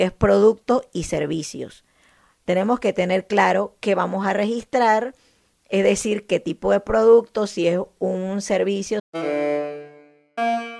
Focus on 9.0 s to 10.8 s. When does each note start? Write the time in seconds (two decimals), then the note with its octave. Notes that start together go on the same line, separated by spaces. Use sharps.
9.14 E3
9.22 D3
10.37 A#3